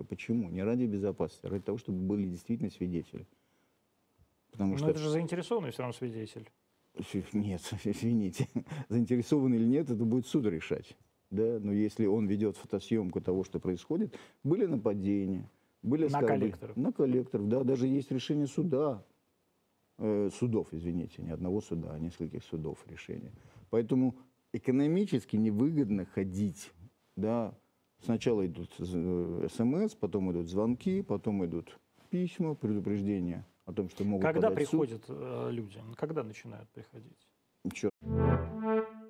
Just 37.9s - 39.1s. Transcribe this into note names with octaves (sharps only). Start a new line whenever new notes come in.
E2 C3 E3 A3
A3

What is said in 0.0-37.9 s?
Почему? Не ради безопасности, а ради того, чтобы были действительно свидетели. Потому Но что... Ну, это же заинтересованный все равно свидетель. Нет, извините. Заинтересован или нет, это будет суд решать. Да? Но если он ведет фотосъемку того, что происходит, были нападения, были На оскорбления. коллекторов. На коллекторов, да. Даже есть решение суда, э, судов, извините, не одного суда, а нескольких судов решения. Поэтому экономически невыгодно ходить, да. Сначала идут э, смс, потом идут звонки, потом идут письма, предупреждения о том, что могут Когда в суд. приходят э, люди? Когда начинают приходить? Еще